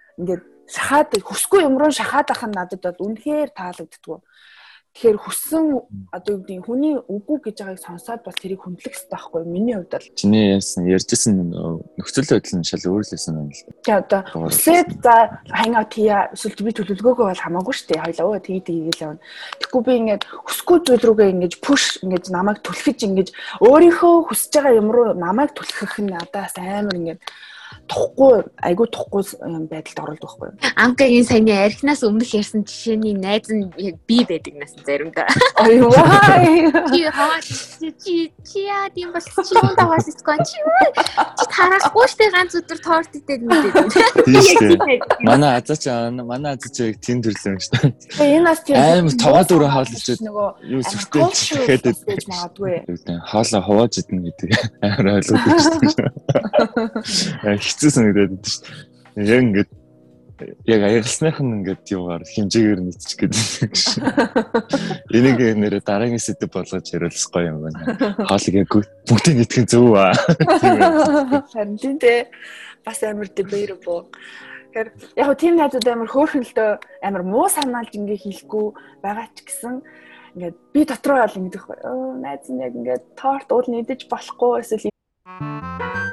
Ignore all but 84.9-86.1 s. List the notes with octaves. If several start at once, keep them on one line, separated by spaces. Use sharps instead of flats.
F#3
D3 A3
F2 C4
F#3 A#4 B4 B5
G2 G6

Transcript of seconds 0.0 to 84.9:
ингээд шахаад хүсгүй юм руу шахаад ах нь надад бол үнэхээр таалагддгүү Тэгэхээр хүссэн одоо юу гэдэг хүний үгүй гэж байгааг сонсоод бол тэрийг хүндлэх хэрэгтэй байхгүй миний хувьд бол чиний яасан ярьжсэн нөхцөл байдал нь шал өөр л байсан юм л. Тэгээ одоо хүсээд за хангаа тия эсвэл би төлөвлөгөөгөө бол хамаагүй шүү дээ. Хоёлаа өө тгий тгийгээл явна. Тэгэхгүй би ингээд хүсгүй зүйл рүүгээ ингээд пуш ингээд намайг түлхэж ингээд өөрийнхөө хүсэж байгаа юм руу намайг түлхэх нь надаас амар ингээд тухгүй айгу тухгүй байдалд оролдог байхгүй юу. Амкагийн саяны архинаас өмнөх ярьсан жишээний найз нь би байдаг нас заримдаа. Ой вай. Чи хаа чи чи яа тийм бол чи юу даваас искон чи чи тарахгүй штэ ганц өдөр торт идээд мэдээд. Манай азаач манай азаач яг тийм төрлөө штэ. Энэ нас тийм амар таваа дөрөв хаалчаад юу сүртэй гэхэд магадгүй. Хаалаа хувааж идэнэ гэдэг амар ойлгодог штэ хэцүү санагдаад байдаг шүү дээ. Яг ингээд яг аягалсных нь ингээд юугаар хэмжээгээр нийцчих гэдэг шүү. Энийг нэрээ дараагийн сэдв болгож яриулах гоё юм байна. Хоолыг яг бүгдийг нийтгэх зөв аа. Харин тийм дээ. Бас амар debatable. Тэгэхээр яг тийм найзууд амар хөөрхөнлөлтөө амар муу санаалж ингээ хийхгүй байгаа ч гэсэн ингээд би дотроо бол ингэдэг өө найз нь яг ингээд торт уул нэгдэж болохгүй эсвэл